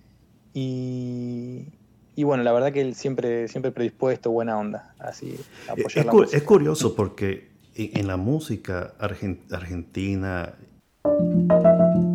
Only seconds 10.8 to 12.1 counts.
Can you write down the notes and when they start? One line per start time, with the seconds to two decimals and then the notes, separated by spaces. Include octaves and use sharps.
11.05 D4 D5
11.19 F3
11.34 F3
11.50 A#3 D#5
11.64 F3 E5
11.79 F3 E5
11.95 F3